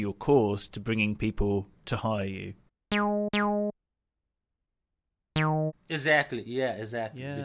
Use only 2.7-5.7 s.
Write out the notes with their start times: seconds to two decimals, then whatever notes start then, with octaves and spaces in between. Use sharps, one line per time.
2.92 G#3
3.33 G#3
5.36 D#3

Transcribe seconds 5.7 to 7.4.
Exactly. Yeah. Exactly. Yeah.